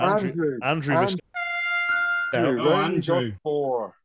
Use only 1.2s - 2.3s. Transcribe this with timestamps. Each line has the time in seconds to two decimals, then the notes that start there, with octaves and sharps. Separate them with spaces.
1.36 F5
1.89 F6 F#6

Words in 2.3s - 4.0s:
out. Oh, Andrew. four.